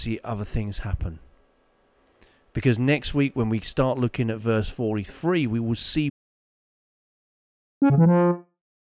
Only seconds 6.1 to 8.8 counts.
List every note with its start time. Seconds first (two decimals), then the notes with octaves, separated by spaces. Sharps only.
7.82 C#4
7.90 C#3
7.98 E3
8.06 F3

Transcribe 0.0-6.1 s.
see other things happen. Because next week, when we start looking at verse 43, we will see